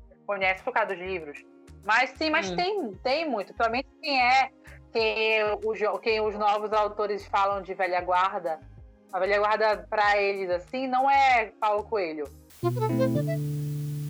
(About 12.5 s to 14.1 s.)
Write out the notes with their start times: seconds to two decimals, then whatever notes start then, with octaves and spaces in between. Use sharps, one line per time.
12.63 B2 F4
12.76 B4
12.80 A4
12.89 A3 C4 E4
12.98 C5
13.15 D3 D5
13.27 E5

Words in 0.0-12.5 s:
conhece por causa dos livros. Mas sim, mas hum. tem, tem muito. Principalmente quem é, quem, os, quem os novos autores falam de velha guarda a velha guarda para eles, assim, não é Paulo Coelho,